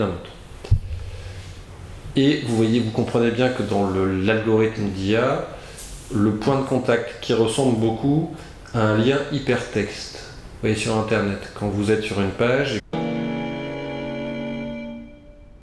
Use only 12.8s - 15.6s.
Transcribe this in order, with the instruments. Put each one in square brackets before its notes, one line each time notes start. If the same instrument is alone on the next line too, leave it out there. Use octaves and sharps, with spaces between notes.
[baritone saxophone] C#3 [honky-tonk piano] E3 [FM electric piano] A#3 [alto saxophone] D4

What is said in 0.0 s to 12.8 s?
d'un autre. Et vous voyez, vous comprenez bien que dans l'algorithme d'IA, le point de contact qui ressemble beaucoup à un lien hypertexte. Vous voyez sur Internet, quand vous êtes sur une page et